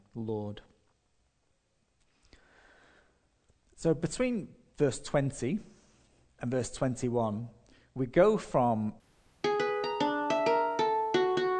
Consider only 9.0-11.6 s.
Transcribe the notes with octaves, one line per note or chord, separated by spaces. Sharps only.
G#4
B4
A#5
D4
E5
A#4
A4
F#4
F#4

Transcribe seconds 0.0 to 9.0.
Lord. So between verse 20 and verse 21, we go from